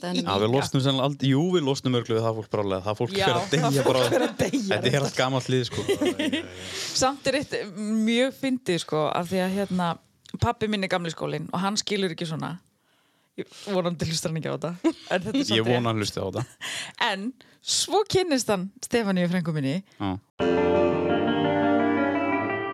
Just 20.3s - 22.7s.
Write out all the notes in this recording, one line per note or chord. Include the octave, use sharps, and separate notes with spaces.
F2 G3
D4
F2 G3
D#3
G2 A#3
A#3
D4
A#3
E4
C#4
E4
G4
A2
G4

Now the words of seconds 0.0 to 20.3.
að losnum sennilega aldrei, jú, við losnum örglu við það fólk brálega, það fólk fyrir að deyja bara. fólk Þetta er allt gamalt lið, sko. Samt er eitt mjög fyndið sko af því að hérna pappi minn er gamli skólinn og hann skilur ekki svona Ég vonandi hlustar hann ekki á þetta Ég vona hann hlusti á þetta. En svo kynnist hann Stefaníu frængu minni Já.